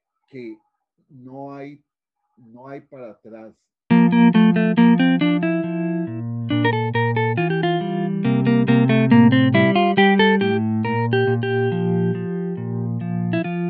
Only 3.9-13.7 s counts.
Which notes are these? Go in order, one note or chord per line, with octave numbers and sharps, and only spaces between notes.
F3 A#3
A#3
F3 A3
A3
F3 A#3
C4
F3 D4
E4
F3
A#2
A#2 D4
A#4
A4
A#2 A#4
A4
E3 F4
G4
F4
G3
C3 A#3
A#3
C3 A#3
A3
A2 A#3
C4
G3 E4
F4
G3 G4
A4
A2 G4
A#2 A#4
G4
A#2
G4
F3
F3
A#2
F3
E4
F3 F4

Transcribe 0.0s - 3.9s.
que no hay, no hay para atrás,